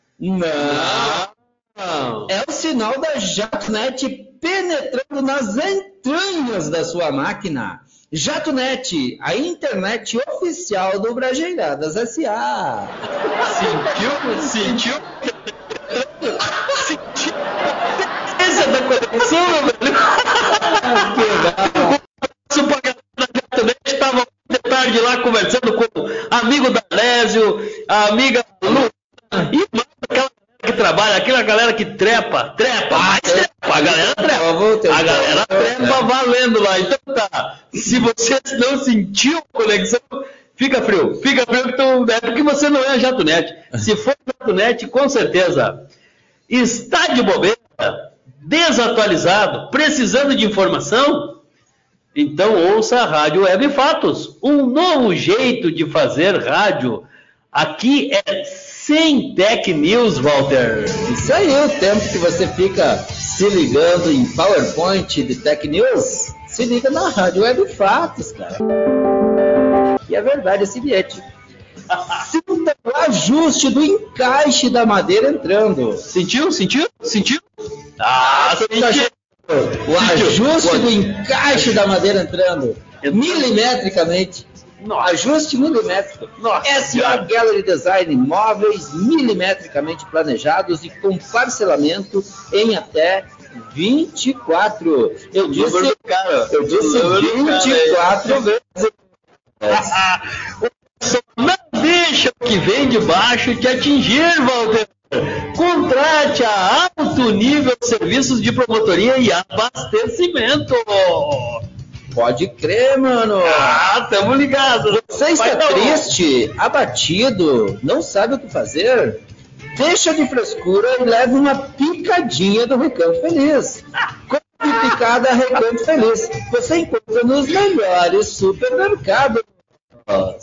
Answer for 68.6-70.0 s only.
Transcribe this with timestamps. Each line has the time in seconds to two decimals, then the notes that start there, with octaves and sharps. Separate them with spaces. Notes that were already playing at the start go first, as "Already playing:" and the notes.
Already playing: A3 G4
68.69 D5
68.86 C4
69.05 G4
69.21 A3
69.38 D5
69.56 C4
69.73 G4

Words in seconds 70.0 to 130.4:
Que é verdade esse bilhete. Sinta o ajuste do encaixe da madeira entrando. Sentiu? Sentiu? Sentiu? Ah, sentiu. O ajuste do encaixe da madeira entrando. Milimetricamente. Ajuste milimétrico. SA Gallery Design Móveis milimetricamente planejados e com parcelamento em até 24. Eu disse, cara. eu disse cara, 24 vezes. Não deixa o que vem de baixo te atingir, Walter. Contrate a alto nível serviços de promotoria e abastecimento. Pode crer, mano. Ah, tamo ligados. Você Vai está um- triste, abatido, não sabe o que fazer? Deixa de frescura e leve uma picadinha do Recanto Feliz. Compre picada Recanto Feliz. Você encontra nos melhores supermercados.